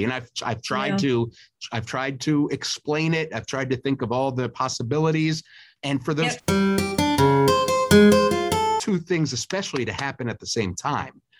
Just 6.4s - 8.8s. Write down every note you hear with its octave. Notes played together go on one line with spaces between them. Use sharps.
G3
G4
D4
C#3
C5
C5
G#3
C5
F4
A4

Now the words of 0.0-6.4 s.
And I've I've tried yeah. to I've tried to explain it. I've tried to think of all the possibilities. And for those yep.